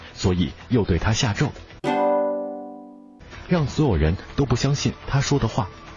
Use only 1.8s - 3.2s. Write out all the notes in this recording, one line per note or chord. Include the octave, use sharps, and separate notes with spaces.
G3 B3 D4 C5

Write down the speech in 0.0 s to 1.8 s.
所以又对他下咒，